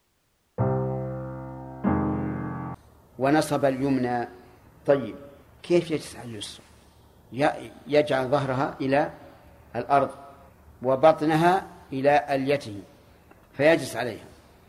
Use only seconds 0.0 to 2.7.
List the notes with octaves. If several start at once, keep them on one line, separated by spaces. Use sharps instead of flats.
C2 C3 G3 C4
F1 F2 D#3 G#3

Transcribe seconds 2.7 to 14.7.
ونصب اليمنى. طيب كيف يجلس على اليسرى؟ يجعل ظهرها إلى الأرض وبطنها إلى أليته فيجلس عليها